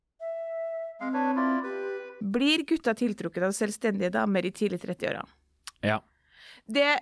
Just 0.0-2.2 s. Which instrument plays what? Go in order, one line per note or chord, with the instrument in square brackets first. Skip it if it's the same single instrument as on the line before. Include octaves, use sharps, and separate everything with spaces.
[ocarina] E5
[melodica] G#3 F5 [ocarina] C4
[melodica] D4 B4 C#5
E4 F4 D5
[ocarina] G4 [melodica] B4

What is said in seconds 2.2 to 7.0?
Blir gutta tiltrukket av selvstendige damer i tidlig 30-åra? Ja. Det,